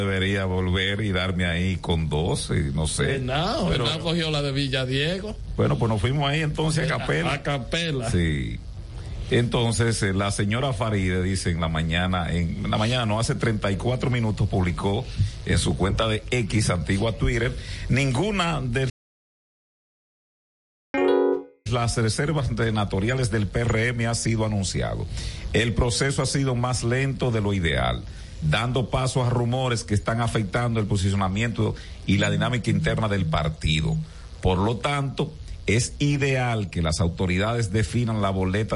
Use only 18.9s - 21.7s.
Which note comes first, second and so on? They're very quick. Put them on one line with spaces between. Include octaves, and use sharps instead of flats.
C#4 F#4 A#4 G#4 B4